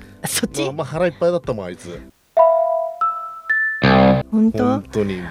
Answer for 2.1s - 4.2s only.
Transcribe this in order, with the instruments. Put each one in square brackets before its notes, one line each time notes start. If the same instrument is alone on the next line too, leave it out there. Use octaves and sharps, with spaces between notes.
[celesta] E5 F5 B5
E6
A6
[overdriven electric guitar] C2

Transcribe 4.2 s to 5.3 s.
本当？本当に。